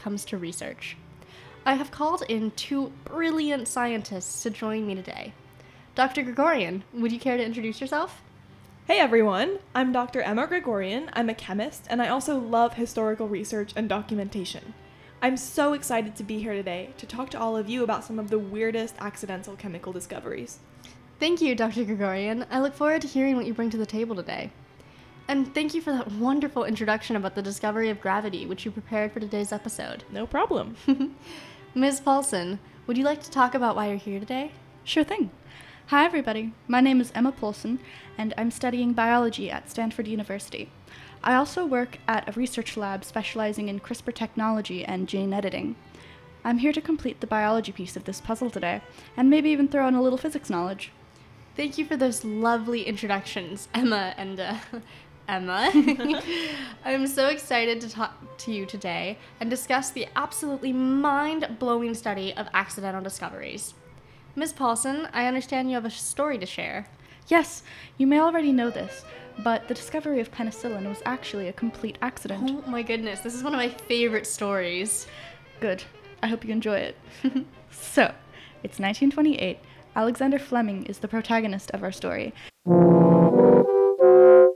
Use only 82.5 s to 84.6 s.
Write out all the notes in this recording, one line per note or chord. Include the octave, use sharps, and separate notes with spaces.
A#2 C#3 E3 F3
D3 F3 G3 B3 A#4 B4
G4 B4
F#4 C5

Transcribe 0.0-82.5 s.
comes to research. I have called in two brilliant scientists to join me today. Dr. Gregorian, would you care to introduce yourself? Hey everyone, I'm Dr. Emma Gregorian. I'm a chemist, and I also love historical research and documentation. I'm so excited to be here today to talk to all of you about some of the weirdest accidental chemical discoveries. Thank you, Dr. Gregorian. I look forward to hearing what you bring to the table today. And thank you for that wonderful introduction about the discovery of gravity, which you prepared for today's episode. No problem. Ms. Paulson, would you like to talk about why you're here today? Sure thing. Hi, everybody. My name is Emma Paulson, and I'm studying biology at Stanford University. I also work at a research lab specializing in CRISPR technology and gene editing. I'm here to complete the biology piece of this puzzle today, and maybe even throw in a little physics knowledge. Thank you for those lovely introductions, Emma and uh, Emma. I'm so excited to talk to you today and discuss the absolutely mind blowing study of accidental discoveries. Ms. Paulson, I understand you have a story to share. Yes, you may already know this, but the discovery of penicillin was actually a complete accident. Oh my goodness, this is one of my favorite stories. Good. I hope you enjoy it. so, it's 1928. Alexander Fleming is the protagonist of our story,